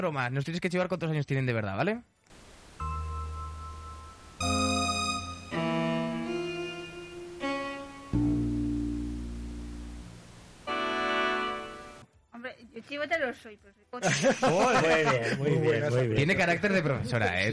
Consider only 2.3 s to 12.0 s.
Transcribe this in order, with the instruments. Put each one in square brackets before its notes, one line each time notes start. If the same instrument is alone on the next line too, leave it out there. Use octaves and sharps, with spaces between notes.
[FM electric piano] D#2 C6 E6
[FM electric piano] F2 F5 [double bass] G#3 C4 [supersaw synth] D#6
[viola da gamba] E3 A#3
F4
C#4
[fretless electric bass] A#1 D4
[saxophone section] A3 B3 D4 E4 F#4 D5